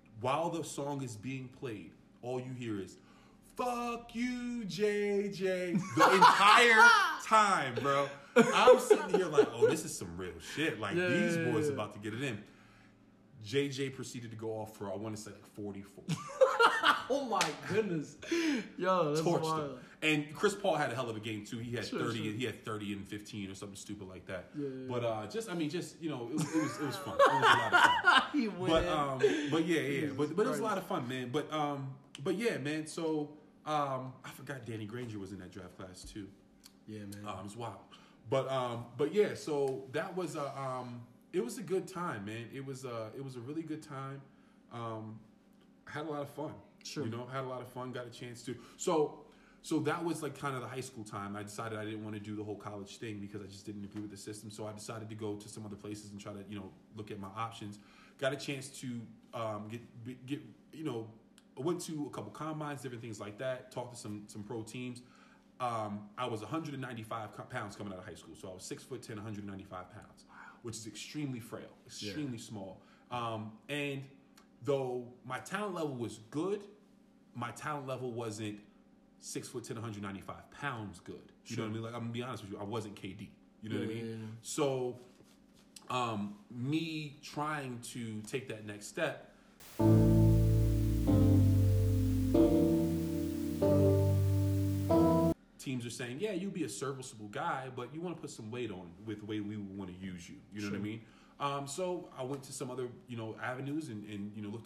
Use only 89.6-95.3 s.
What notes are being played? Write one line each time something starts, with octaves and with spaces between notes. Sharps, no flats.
A1 A2 E3 A3 D4
G1 G2 D3 A3 C4
F2 E3 A#3 D4
G2 D3 G3 D4
F2 E3 A#3 E4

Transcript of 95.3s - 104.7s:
teams are saying, yeah, you'll be a serviceable guy, but you want to put some weight on with the way we want to use you. You know what I mean? Um, so I went to some other, you know, avenues and, and, you know, looked